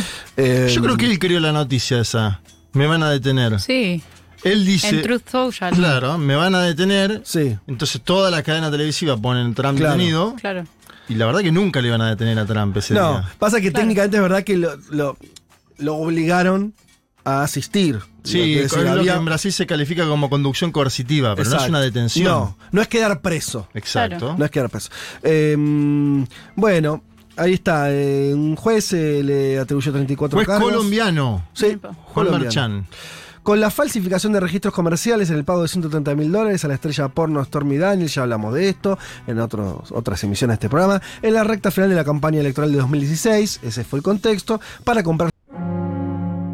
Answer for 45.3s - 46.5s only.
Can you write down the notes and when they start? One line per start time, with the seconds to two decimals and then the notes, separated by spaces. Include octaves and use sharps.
45.53 G2 F3 C#4